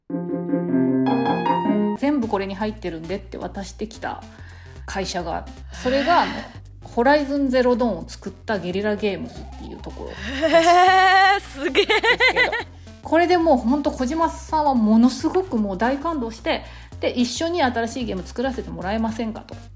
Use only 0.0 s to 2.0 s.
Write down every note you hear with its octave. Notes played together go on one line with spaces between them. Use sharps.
F3
F3
F3
C3
C3
A#3 G#5
F3 G#5
F3 A#5
G#3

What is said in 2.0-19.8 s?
全部これに入ってるんでって渡してきた会社がそれがあのホライズンゼロドーンを作ったゲリラゲームズっていうところ。へえすげえですけどこれでもう本当小島さんはものすごくもう大感動してで一緒に新しいゲーム作らせてもらえませんかと、